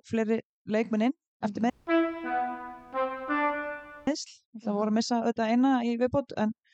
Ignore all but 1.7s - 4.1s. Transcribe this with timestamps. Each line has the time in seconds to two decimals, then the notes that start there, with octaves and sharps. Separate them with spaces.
1.87 E4
2.23 B3
2.93 C4
3.28 D4